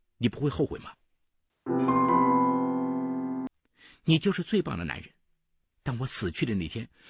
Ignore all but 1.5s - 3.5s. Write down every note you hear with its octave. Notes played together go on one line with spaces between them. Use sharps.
C3 F3 B3
C6
C3 F3 B3 B5